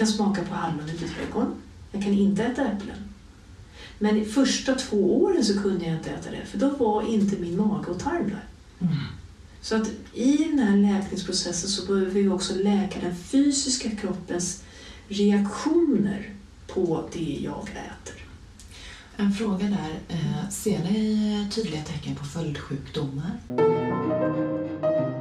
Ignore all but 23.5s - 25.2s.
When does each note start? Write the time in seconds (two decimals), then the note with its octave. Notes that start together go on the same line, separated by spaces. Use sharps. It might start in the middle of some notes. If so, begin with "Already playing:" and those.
Already playing: B2
23.58 E2 A4
23.74 B2
23.90 F#2
24.05 D#3
24.10 D#5
24.20 D#2 C5
24.37 D#3
24.52 G2
24.67 D#3
24.83 E3 D#5
24.98 C3